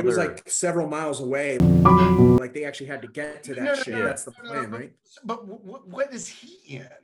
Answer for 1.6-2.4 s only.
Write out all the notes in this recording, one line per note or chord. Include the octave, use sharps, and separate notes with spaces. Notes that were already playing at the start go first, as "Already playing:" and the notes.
Already playing: F2 B2 D3
F#3 B5 D6
B2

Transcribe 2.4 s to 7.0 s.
Like they actually had to get to that No, no, ship. no, That's the no, no, plan, but- right? But w- w- what is he in?